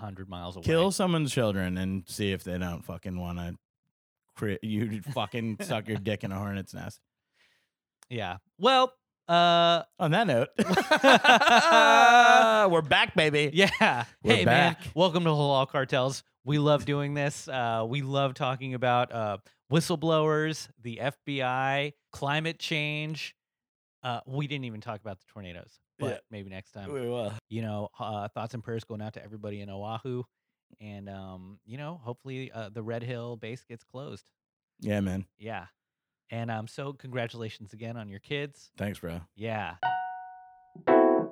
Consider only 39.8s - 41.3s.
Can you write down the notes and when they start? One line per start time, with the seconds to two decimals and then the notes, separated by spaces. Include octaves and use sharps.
39.83 F#5 A#5
40.87 B3 C4 E4 F#4 A4